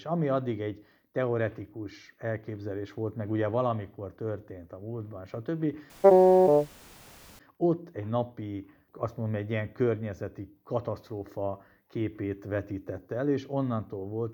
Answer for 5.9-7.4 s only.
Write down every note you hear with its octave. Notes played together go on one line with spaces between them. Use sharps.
G3
F#3
D3